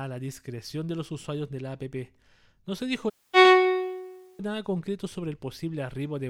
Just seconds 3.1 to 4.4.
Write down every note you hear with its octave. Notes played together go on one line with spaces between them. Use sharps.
F#4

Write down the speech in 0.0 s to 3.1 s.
a la discreción de los usuarios de la app. No se dijo